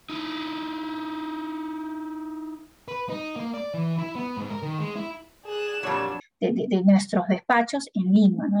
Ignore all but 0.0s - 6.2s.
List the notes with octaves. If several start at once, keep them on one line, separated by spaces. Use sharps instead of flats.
D#4 E4
B4
D#4
A#3
D5
E3
E4
B3
G#2
A#4
D#3
G#3
E4
G#4 D5 F#6 E7
F2 A#2 F#3 G3 D4 C#5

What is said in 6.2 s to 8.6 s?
de, nuestros despachos en Lima, ¿no?